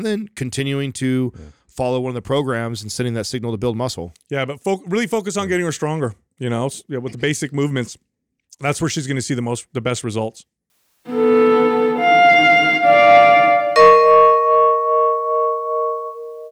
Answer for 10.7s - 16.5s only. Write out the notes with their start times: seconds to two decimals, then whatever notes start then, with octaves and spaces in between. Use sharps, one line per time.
11.10 B3 A4
12.00 F5
12.86 D5 F5
13.76 A#4 D#5 C#6